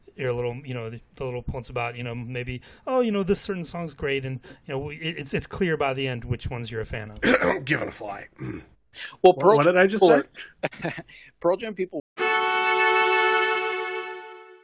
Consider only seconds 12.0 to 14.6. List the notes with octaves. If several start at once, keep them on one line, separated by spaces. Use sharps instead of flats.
F#4 A4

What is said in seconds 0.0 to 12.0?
your little you know the, the, little points about you know maybe oh you know this certain song's great and you know it, it's it's clear by the end which ones you're a fan of. Give it a fly. Well, Pearl what, what did I just say? Pearl Jam people.